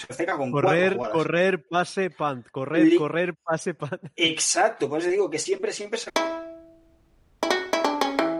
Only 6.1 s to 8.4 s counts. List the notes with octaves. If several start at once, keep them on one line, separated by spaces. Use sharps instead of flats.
E4
E4
F#4
E4
D4
C#4
E3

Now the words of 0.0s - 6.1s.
se obceca con correr, cuatro jugadas. correr, pase, punt, correr, Li- correr, pase, punt. Exacto, por eso digo que siempre, siempre se